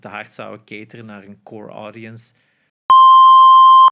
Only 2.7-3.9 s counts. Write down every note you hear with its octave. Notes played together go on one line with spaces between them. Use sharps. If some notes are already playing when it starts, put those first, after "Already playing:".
C6